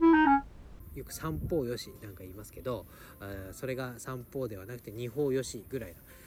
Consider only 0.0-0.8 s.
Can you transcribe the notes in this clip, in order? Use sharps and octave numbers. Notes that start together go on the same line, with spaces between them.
E4
D#4
C#4